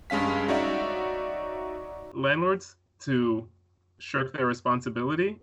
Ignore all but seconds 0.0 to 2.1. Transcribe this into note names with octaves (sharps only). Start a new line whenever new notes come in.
G2 G#3 C#4 F5 B6
D#4 F#4 C#5 D5 E5